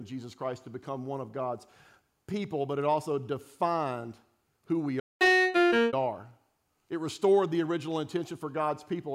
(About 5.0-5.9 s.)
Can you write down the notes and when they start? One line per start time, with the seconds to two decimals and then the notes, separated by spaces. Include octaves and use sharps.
5.21 F#4
5.55 F4
5.72 A#3